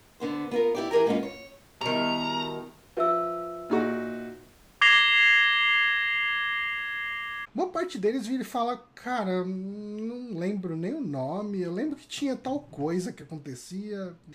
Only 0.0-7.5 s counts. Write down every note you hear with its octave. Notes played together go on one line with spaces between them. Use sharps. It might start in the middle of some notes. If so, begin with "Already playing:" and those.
D3 B3 C5
B3 F4 A#4
E4 G4 D5
E3 G4 G#4 A#4 A#5
G3 G#3 A#3 B3 C#4 F4
C#5
B2 D#3 G3 B3 E4 A#5
F3 B4 E5 E6
A#2 D#4 F#4
D6 G#6 A#6 C7 F7 G7